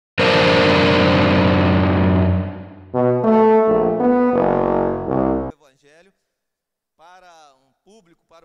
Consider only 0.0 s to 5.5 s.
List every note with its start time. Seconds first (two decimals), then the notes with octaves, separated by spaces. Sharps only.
0.19 F#2 D4 A#4 C5
2.94 B2
3.24 A3
3.67 A#1
3.99 B3
4.33 F#1
5.07 C2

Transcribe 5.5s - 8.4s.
evangelho para um público, para